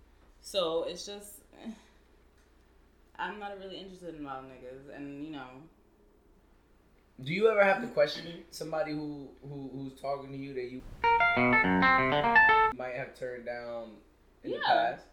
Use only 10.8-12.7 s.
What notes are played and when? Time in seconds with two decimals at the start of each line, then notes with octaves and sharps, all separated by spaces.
11.04 A#4
11.20 F5
11.37 B2
11.53 A4
11.64 F#2
11.82 C4
11.98 C3
12.12 D3
12.24 A#3
12.36 A5
12.49 A4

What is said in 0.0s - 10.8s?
So it's just. I'm not really interested in wild niggas, and you know, Do you ever have to question somebody who, who who's talking to you that you